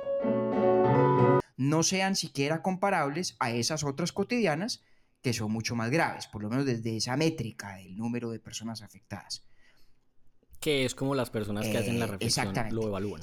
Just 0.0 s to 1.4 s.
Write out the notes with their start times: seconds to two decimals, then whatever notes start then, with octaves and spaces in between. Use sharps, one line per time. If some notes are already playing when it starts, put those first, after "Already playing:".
Already playing: C#5
0.20 B2 A3 C#4
0.52 B2 A3 C#4 F#4
0.62 F#4
0.74 F#4
0.84 C#3 F#3 B3 A4
0.95 B4
1.16 C#3 F#3 B3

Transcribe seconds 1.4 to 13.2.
no sean siquiera comparables a esas otras cotidianas que son mucho más graves, por lo menos desde esa métrica, el número de personas afectadas. Que es como las personas que hacen la eh, reflexión lo evalúan.